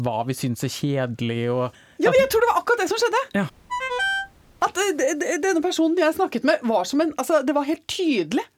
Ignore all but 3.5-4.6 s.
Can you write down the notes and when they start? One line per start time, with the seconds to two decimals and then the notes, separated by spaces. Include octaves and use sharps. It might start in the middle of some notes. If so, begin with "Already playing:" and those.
3.71 B5
3.80 C5
3.89 B4
3.99 G5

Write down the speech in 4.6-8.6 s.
At eh, denne personen jeg snakket med, var som en Altså, det var helt tydelig